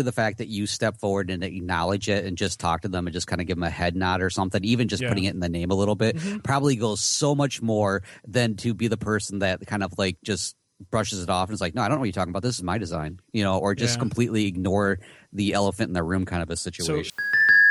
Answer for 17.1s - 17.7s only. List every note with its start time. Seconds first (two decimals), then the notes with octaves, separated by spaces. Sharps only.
17.18 G#6
17.33 A6
17.49 G#6